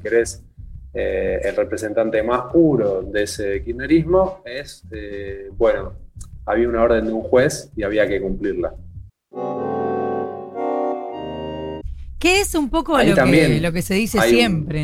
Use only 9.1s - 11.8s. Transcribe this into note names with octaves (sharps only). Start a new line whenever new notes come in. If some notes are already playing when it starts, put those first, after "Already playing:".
C#3 G3 B3 C4 F#4 G#4
G2 C#3 A3 C4 F#4
C4 D4 F#4 A#4 F5
D#2 C3 D#4 A#5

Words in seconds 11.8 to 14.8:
Que es un poco lo que, lo que se dice un- siempre,